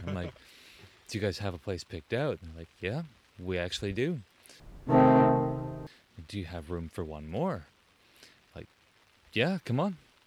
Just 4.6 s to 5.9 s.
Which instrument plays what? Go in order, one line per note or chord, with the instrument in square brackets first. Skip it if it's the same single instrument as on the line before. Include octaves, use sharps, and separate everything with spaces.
[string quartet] C3 D#3 A3 C4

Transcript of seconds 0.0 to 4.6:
I'm like, do you guys have a place picked out? And they're like, yeah, we actually do.